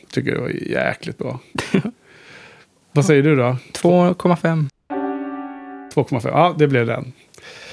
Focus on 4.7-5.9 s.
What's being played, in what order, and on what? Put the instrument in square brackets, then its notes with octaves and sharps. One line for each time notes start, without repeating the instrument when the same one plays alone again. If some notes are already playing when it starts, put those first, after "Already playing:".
[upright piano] C#4 D4 F#4 G4